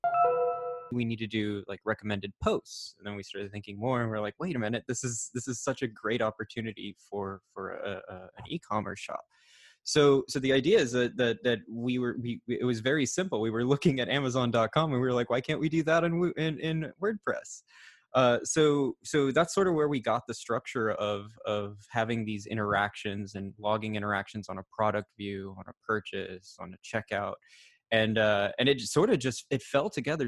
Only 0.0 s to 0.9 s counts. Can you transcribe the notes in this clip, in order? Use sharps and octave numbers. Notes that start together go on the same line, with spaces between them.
F5
E6
B4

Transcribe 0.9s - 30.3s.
we need to do like recommended posts and then we started thinking more and we're like wait a minute this is this is such a great opportunity for for a, a, an e-commerce shop so so the idea is that that, that we were we, it was very simple. We were looking at amazon.com and we were like why can't we do that in in, in WordPress? Uh, so so that's sort of where we got the structure of of having these interactions and logging interactions on a product view on a purchase on a checkout and uh, and it sort of just it fell together